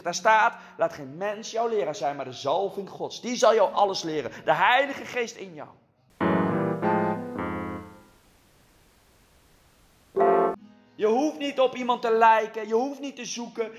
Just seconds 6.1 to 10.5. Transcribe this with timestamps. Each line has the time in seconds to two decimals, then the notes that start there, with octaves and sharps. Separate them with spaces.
6.20 F#2 A2 E3 F#3 G#3
6.49 A#2 E3 G3
6.82 A2 F3 G#3 G5 A5
7.16 B3
7.35 F2 G#2
10.16 F#2 F3 A3 G4 F5